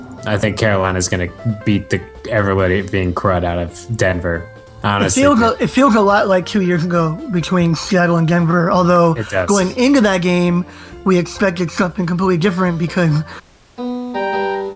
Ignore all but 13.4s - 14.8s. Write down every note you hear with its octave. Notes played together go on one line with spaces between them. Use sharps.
B3
G3 G5 A#5
G2 G3 D4